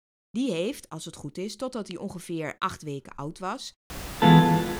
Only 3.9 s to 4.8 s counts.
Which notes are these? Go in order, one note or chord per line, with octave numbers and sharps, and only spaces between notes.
E3 G#3 B3 F4 A4